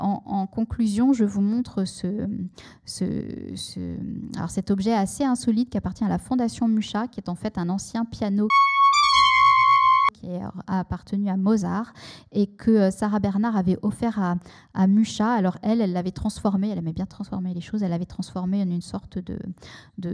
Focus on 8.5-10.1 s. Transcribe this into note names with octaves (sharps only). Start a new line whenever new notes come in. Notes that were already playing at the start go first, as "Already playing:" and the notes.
Already playing: C#6
D6
C#6
C6